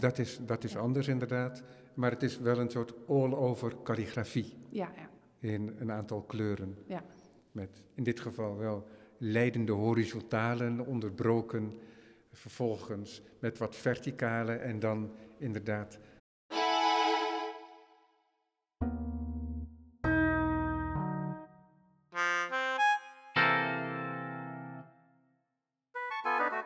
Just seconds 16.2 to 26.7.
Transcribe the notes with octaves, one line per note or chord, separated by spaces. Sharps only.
E4 A4 F#5 G#5 B5
D#2 A#3 B3
B1 E2 B2 D#4
D3 E3 F#3
F3
C4
G#5
C3 E3 A#3 A4 A#4 C5
B4
A5 C#6
B3 F4 A4 G#5
B3 D4 D#4 B4
A3 F#4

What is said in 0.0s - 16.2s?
Dat is, dat is anders inderdaad, maar het is wel een soort all-over kalligrafie Ja, ja, in een aantal kleuren. ja. Met in dit geval wel leidende horizontalen, onderbroken vervolgens met wat verticale en dan inderdaad